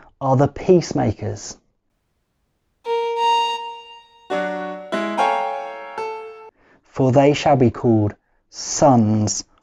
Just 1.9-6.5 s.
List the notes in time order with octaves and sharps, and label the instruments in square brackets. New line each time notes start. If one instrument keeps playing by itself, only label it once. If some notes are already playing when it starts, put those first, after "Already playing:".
[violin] A#4
A#5
[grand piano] F#3 D4 F#4
G#3 E4
A4 C#5 F5 G5 G#5 A#5
A4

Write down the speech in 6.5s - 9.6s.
for they shall be called sons